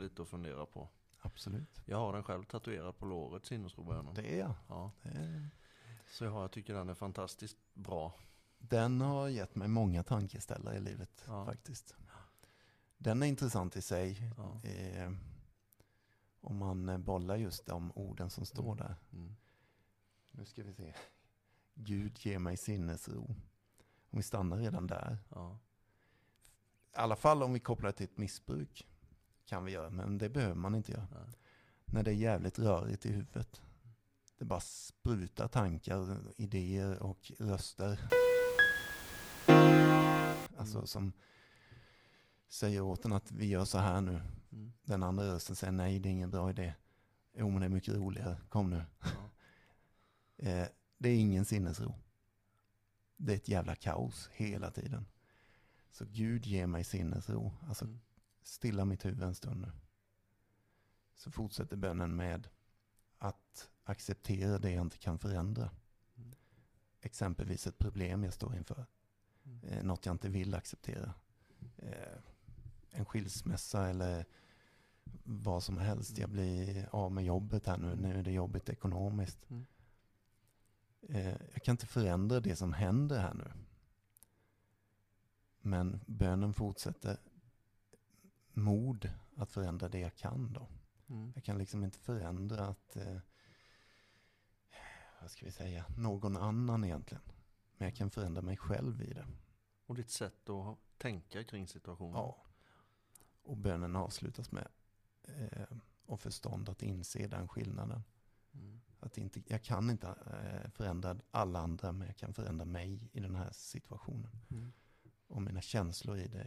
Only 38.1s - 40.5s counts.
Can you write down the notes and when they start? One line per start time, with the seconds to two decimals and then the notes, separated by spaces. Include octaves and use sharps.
38.12 B4
38.59 G#6
39.48 D#3 C4 F4